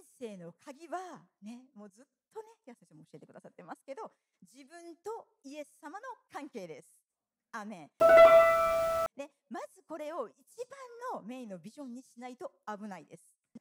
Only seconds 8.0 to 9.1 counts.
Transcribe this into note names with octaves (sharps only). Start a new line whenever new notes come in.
E5
F#5
E5
D6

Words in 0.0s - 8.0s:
生の鍵は、ね、もうずっとね、ヤ先生も教えてくださってますけど、自分とイエス様の関係です。アメン。